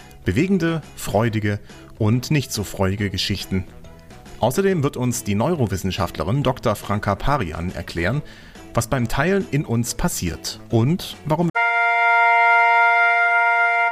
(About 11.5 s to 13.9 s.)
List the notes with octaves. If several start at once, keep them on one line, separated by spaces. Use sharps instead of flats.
A#4 F5